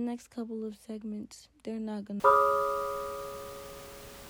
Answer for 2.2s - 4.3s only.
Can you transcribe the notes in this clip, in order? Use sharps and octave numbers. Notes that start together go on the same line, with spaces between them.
G#4 C#5 B5 D6 D#6 F6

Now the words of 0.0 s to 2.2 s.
next couple of segments they're not going